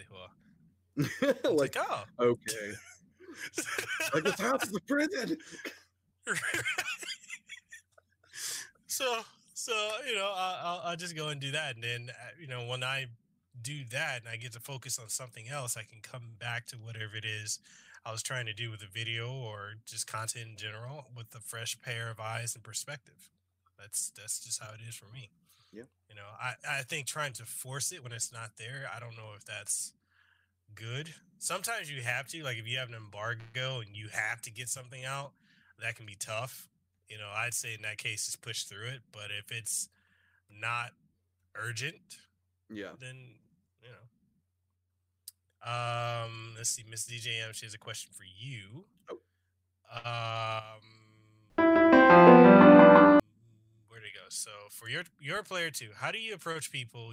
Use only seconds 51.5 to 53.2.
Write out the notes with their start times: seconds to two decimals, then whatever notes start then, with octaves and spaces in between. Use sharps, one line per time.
51.58 E4
51.76 E4
51.93 C4
52.10 F3
52.27 B3
52.44 G3
52.61 D4
52.79 D4
52.95 D4